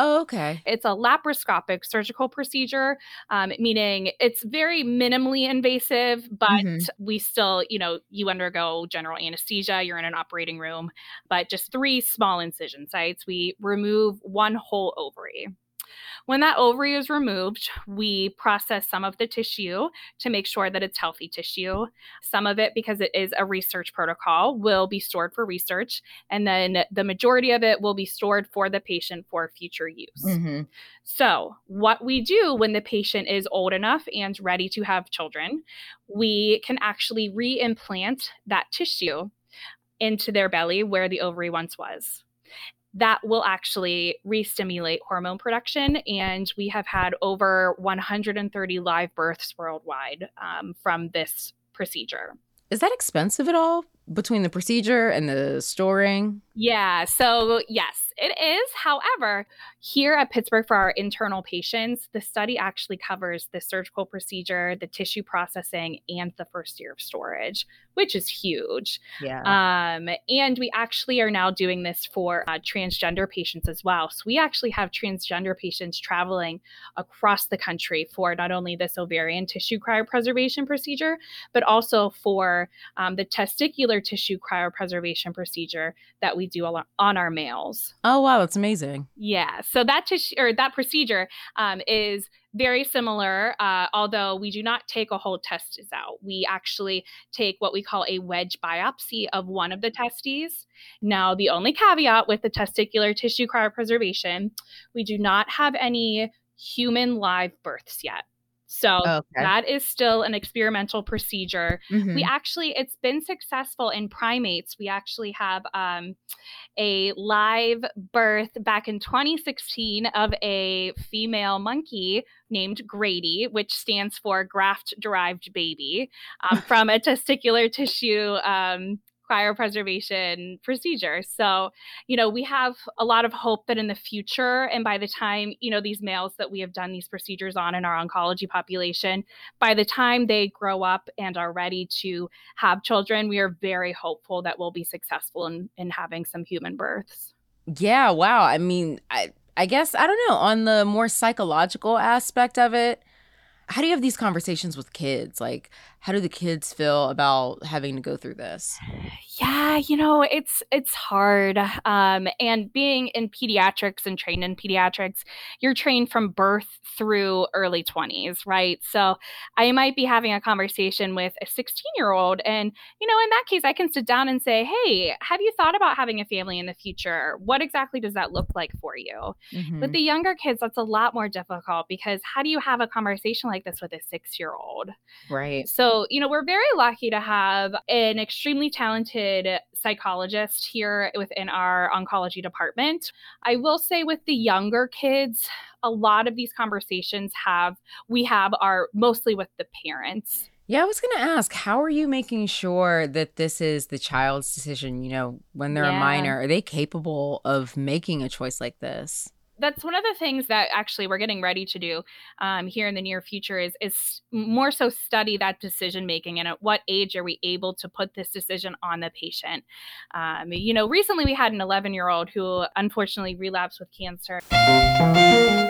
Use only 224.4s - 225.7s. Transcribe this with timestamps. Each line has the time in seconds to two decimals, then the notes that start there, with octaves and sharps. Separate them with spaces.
224.52 A#2 F5
224.67 C3
224.83 C3
225.00 E3
225.15 F3 F5
225.31 A#3
225.47 G#3